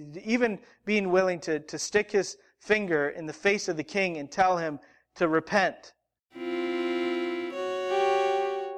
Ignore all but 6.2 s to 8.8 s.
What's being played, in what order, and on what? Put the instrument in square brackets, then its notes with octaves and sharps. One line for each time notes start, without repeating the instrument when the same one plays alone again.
[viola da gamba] C4 E4 F4
F#4 C#5
[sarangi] G4